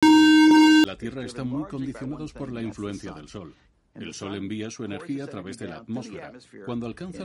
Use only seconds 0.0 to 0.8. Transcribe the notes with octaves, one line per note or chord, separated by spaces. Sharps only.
D#4
D#4